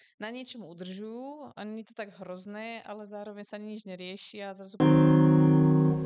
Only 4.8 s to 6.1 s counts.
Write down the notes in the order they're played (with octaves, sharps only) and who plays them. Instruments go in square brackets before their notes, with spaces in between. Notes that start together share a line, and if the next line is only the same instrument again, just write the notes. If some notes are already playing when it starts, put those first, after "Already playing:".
Already playing: [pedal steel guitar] D#3 F#3 C4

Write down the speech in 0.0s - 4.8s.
na něčem udržují není to tak hrozné, ale zároveň se ani nič nerieší a zrazu